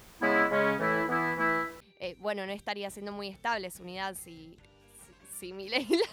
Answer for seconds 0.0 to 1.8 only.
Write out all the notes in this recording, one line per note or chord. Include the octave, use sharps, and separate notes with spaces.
C#3 G#3 B3 E4
C#3 G#3 C#4
A2 E3 A3 E4
E3 B3 E4
E3 A3 E4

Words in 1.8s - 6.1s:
eh, bueno, no estaría siendo muy estable su unidad si, si, mi ley